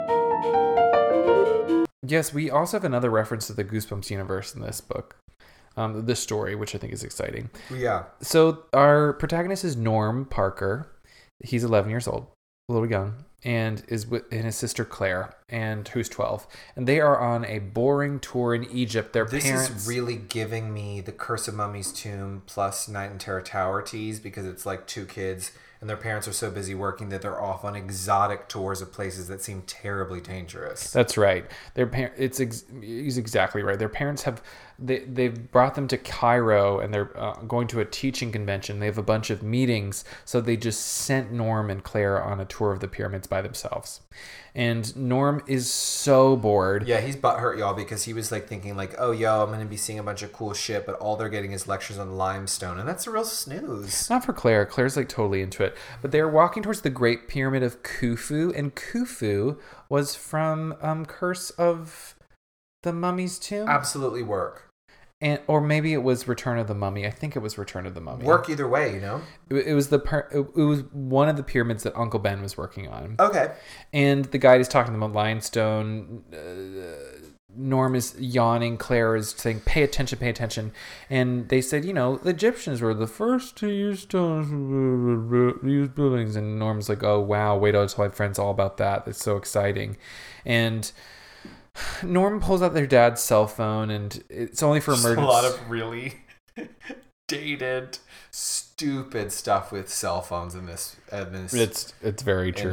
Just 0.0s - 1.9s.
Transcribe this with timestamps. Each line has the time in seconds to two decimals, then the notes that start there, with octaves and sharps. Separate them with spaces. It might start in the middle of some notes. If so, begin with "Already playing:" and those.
Already playing: E5
0.08 A#4 A#5
0.31 A5
0.43 A#4
0.54 G5
0.77 F5
0.93 D5
1.10 E4 C5
1.23 F4 A#4
1.34 G4
1.45 A4
1.68 E4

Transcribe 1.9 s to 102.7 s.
Yes, we also have another reference to the Goosebumps universe in this book. Um, this story, which I think is exciting. Yeah. So our protagonist is Norm Parker. He's 11 years old, a little young, and is with and his sister Claire, and who's 12. And they are on a boring tour in Egypt. Their This parents is really giving me the Curse of Mummy's Tomb plus Night in Terror Tower tease because it's like two kids and their parents are so busy working that they're off on exotic tours of places that seem terribly dangerous. That's right. Their parent. It's ex- he's exactly right. Their parents have they they've brought them to Cairo and they're uh, going to a teaching convention. They have a bunch of meetings, so they just sent Norm and Claire on a tour of the pyramids by themselves. And Norm is so bored. Yeah, he's butthurt, y'all, because he was like thinking, like, "Oh, yo, I'm gonna be seeing a bunch of cool shit," but all they're getting is lectures on limestone, and that's a real snooze. Not for Claire. Claire's like totally into it. But they're walking towards the Great Pyramid of Khufu, and Khufu was from um, Curse of the Mummy's Tomb, Absolutely work. And or maybe it was Return of the Mummy. I think it was Return of the Mummy. Work either way, you know. It, it was the it was one of the pyramids that Uncle Ben was working on, Okay. and the guide is talking to them about limestone. Uh, Norm is yawning. Claire is saying, "Pay attention, pay attention." And they said, "You know, the Egyptians were the first to use stones, use buildings." And Norm's like, "Oh wow, wait till I tell my friends all about that. That's so exciting." And Norm pulls out their dad's cell phone, and it's only for Just a lot of really dated, stupid stuff with cell phones in this in this, it's it's very in true.